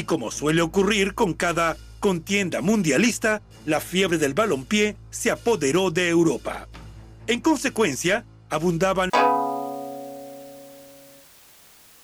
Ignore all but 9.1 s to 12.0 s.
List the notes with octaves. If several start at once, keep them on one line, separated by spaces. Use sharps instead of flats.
C#3 B3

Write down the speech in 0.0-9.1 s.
como suele ocurrir con cada contienda mundialista, la fiebre del balompié se apoderó de Europa. En consecuencia, abundaban